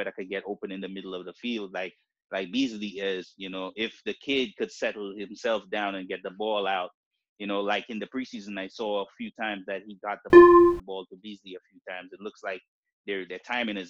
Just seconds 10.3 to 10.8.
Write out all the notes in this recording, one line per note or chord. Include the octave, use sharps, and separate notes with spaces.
F4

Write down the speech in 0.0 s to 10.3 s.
that could get open in the middle of the field, like like Beasley is. You know, if the kid could settle himself down and get the ball out, you know, like in the preseason, I saw a few times that he got the